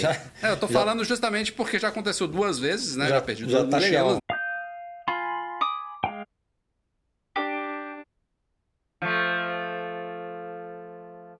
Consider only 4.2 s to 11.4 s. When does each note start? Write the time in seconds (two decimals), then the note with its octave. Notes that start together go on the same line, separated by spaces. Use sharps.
4.30 F5 D#6 G6
5.08 F4 G#5 B5 C6
5.61 D6 D#6
6.04 G#3 F5 G5
7.36 D4 G4
9.02 F3 A3